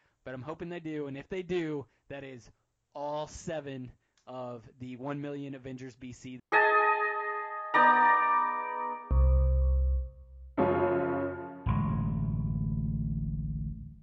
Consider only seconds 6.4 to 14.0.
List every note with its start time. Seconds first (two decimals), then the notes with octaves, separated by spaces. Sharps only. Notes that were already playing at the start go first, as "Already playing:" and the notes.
6.52 G#4 D#5 G#5 A5
7.74 B3 D#4 D5 A#5
9.11 C2
10.57 F#2 C#3 F3 C#4 F4
11.66 D1 A1 G#3